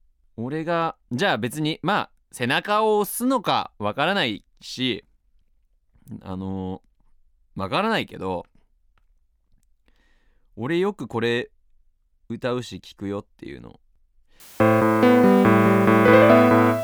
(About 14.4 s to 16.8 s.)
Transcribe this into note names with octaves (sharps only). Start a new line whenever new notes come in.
A2 C5
A2
B3
G3
A2
G3
A2
A2 B4
C5
D5
B3 E5
A2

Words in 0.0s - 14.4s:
俺がじゃあ別にまあ背中を押すのかわからないしあのわからないけど俺よくこれ歌うし聞くよっていうの。